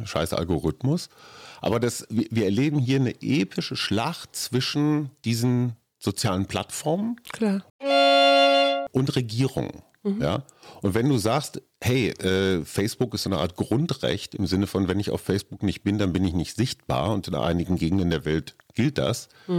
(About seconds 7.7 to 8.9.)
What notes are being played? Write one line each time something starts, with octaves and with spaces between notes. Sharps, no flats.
C#4 F5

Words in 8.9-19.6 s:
und Regierungen. Ja? Und wenn du sagst, hey, äh, Facebook ist so eine Art Grundrecht im Sinne von, wenn ich auf Facebook nicht bin, dann bin ich nicht sichtbar und in einigen Gegenden der Welt gilt das,